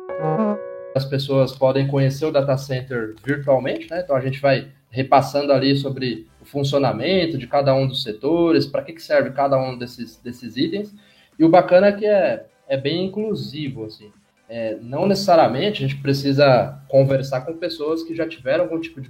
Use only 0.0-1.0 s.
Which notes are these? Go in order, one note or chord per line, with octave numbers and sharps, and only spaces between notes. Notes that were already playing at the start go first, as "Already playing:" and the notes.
Already playing: F#4
C#5
D#3 B4
A3
G#3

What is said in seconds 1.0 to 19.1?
as pessoas podem conhecer o data center virtualmente, né? Então a gente vai repassando ali sobre o funcionamento de cada um dos setores, para que, que serve cada um desses, desses itens. E o bacana é que é, é bem inclusivo, assim. É, não necessariamente a gente precisa conversar com pessoas que já tiveram algum tipo de